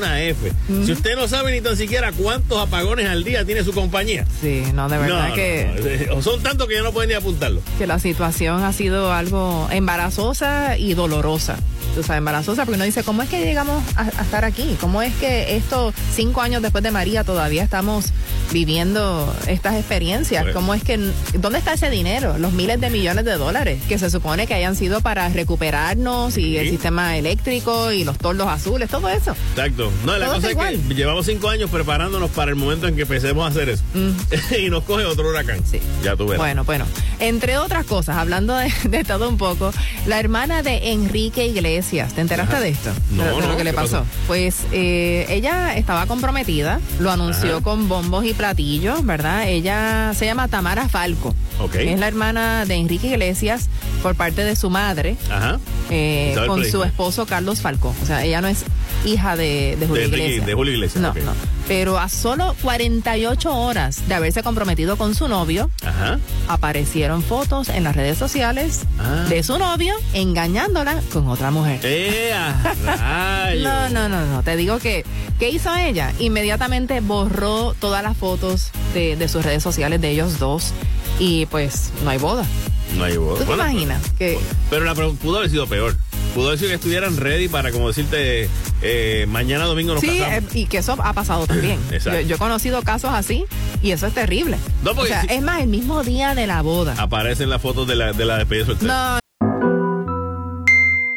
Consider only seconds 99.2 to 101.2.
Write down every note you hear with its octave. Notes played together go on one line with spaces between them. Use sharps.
A1 C4
F3 B3 G4 F#6
F2 E6
C7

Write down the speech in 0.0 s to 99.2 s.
una F. Si usted no sabe ni tan siquiera cuántos apagones al día tiene su compañía. Sí, no, de verdad no, que, no, Son tantos que ya no pueden ni apuntarlo. que la situación ha sido algo embarazosa y dolorosa. O sea, embarazosa porque uno dice, ¿cómo es que llegamos a, a estar aquí? ¿Cómo es que esto, cinco años después de María, todavía estamos viviendo estas experiencias? Pues. ¿Cómo es que, dónde está ese dinero? Los miles de millones de dólares que se supone que hayan sido para recuperarnos y el sistema eléctrico y los toldos azules, todo eso. Exacto. No, la cosa es que llevamos cinco años preparándonos para el momento en que empecemos a hacer eso. y nos coge otro huracán. Mm. Sí. Ya tú verás. Bueno, bueno. Entre otras cosas, hablando de, de todo un poco, la hermana de Enrique Iglesias, ¿te enteraste Ajá. de esto? No, de, de no, lo que le ¿qué pasó. pasó? Pues eh, ella estaba comprometida, lo anunció Ajá. con bombos y platillos, ¿verdad? Ella se llama Tamara Falco. Ok. Es la hermana de Enrique Iglesias por parte de su madre. Ajá. eh, con su esposo Carlos Falco. O sea, ella no es hija de, de Julio De Enrique- Iglesias. de Julio Iglesias, no. Pero a solo 48 horas de haberse comprometido con su novio, Ajá. aparecieron fotos en las redes sociales Ah. de su novio engañándola con otra mujer. ¡Eh, a rayos! No, no, no, no. Te digo que, ¿qué hizo ella? Inmediatamente borró todas las fotos de, de sus redes sociales de ellos dos y pues no hay boda. No hay boda. ¿Tú te Bueno, imaginas que Pero la pro- pudo haber sido peor. Pudo sido que estuvieran ready para, como decirte, eh, mañana domingo nos sí, casamos. eh, y que eso ha pasado también. Exacto. Yo, yo he conocido casos así y eso es terrible. No, o sea, si- es más, el mismo día de la boda. Aparecen las fotos de la, de la despedida soltera.